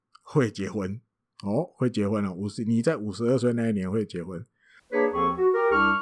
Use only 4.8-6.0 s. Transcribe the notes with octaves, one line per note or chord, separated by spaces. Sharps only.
A#3 D4 G#4 B4 C#5
D#2 F3 C4 G#4 A4 C#6
F#4
G4 A#4
C2 D4 C#6 F6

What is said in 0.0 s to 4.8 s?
会结婚哦，会结婚了。五十，你在五十二岁那一年会结婚。